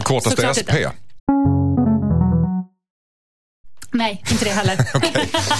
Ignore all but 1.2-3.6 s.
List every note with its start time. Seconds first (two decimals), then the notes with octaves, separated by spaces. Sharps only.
1.29 C#4
1.45 F#2 C#3
1.77 F#2 C#3 B3
1.86 A3
2.02 G#3
2.10 E2 B2 E3
2.21 F#3
2.32 E3
2.43 F#3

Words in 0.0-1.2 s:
förkortas det SP? inte.